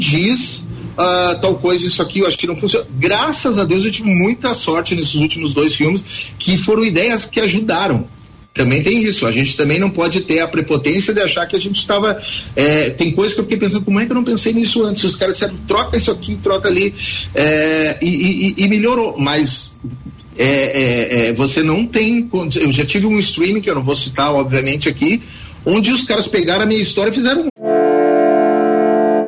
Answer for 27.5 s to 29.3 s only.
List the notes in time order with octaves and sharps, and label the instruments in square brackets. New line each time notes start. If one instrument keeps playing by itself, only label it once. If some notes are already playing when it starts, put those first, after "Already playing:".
[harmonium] D3 F3 A3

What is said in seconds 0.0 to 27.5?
diz Uh, tal coisa, isso aqui, eu acho que não funciona. Graças a Deus eu tive muita sorte nesses últimos dois filmes, que foram ideias que ajudaram também tem isso. A gente também não pode ter a prepotência de achar que a gente estava. É, tem coisas que eu fiquei pensando, como é que eu não pensei nisso antes? Os caras disseram, troca isso aqui, troca ali, é, e, e, e, melhorou. Mas é, é, é, você não tem. Eu já tive um streaming, que eu não vou citar, obviamente, aqui, onde os caras pegaram a minha história e fizeram